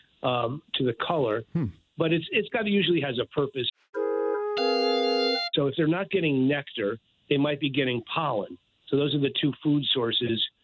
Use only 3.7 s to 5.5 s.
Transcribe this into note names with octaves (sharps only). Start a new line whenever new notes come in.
E4 G#4 A#4 C5
C4 A#4 B4 F5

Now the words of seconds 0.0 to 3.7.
um, to the color. But it's it's got to usually has a purpose.